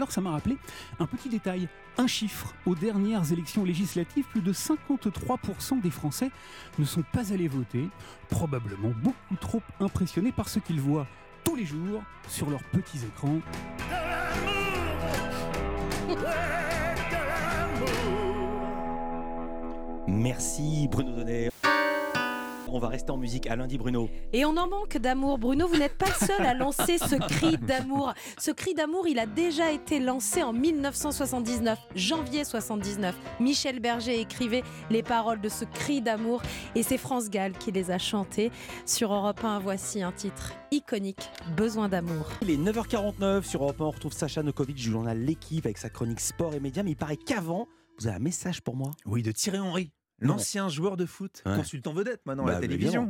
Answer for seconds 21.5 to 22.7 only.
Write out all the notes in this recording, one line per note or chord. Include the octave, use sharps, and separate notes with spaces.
D4 D#4 G4 C#5 D5
B3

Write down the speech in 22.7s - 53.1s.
On va rester en musique. À lundi Bruno. Et on en manque d'amour. Bruno, vous n'êtes pas le seul à lancer ce cri d'amour. Ce cri d'amour, il a déjà été lancé en 1979, janvier 79. Michel Berger écrivait les paroles de ce cri d'amour et c'est France Gall qui les a chantées. Sur Europe 1, voici un titre iconique, Besoin d'amour. Il est 9h49 sur Europe 1. On retrouve Sacha Nokovic du journal L'équipe avec sa chronique sport et médias. Mais il paraît qu'avant, vous avez un message pour moi. Oui, de Thierry Henry. L'ancien joueur de foot, consultant vedette maintenant à la bah, télévision.